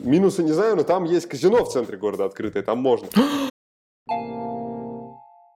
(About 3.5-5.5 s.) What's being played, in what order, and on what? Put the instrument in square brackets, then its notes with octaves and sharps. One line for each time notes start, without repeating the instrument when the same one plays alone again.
[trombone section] A1 C3 A#3 [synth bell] F5 G#5 A5